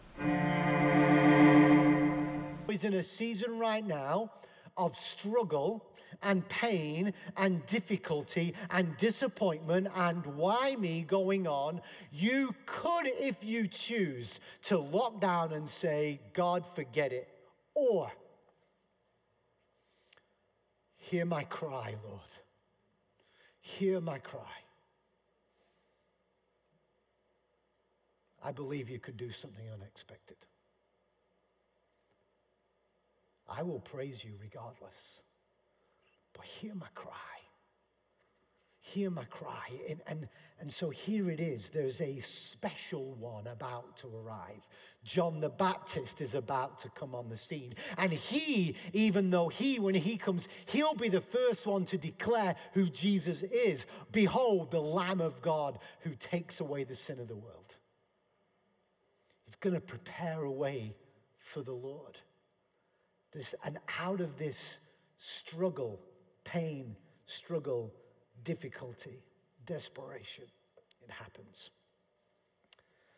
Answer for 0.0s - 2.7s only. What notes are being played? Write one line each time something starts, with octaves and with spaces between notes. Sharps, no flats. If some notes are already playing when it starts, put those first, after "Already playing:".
D3 F3